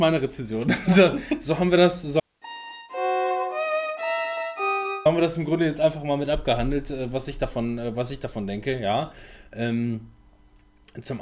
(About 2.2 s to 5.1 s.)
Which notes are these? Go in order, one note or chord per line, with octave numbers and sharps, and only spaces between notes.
A#5
F#4 C5
D#5
E5 A#5
G4 D#6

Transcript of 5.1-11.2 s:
haben wir das im Grunde jetzt einfach mal mit abgehandelt, äh, was ich davon, äh, was ich davon denke. Ja. Ähm, zum